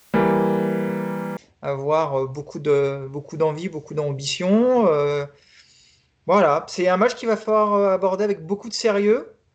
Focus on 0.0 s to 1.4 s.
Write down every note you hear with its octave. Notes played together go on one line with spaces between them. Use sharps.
E3 G3 A#3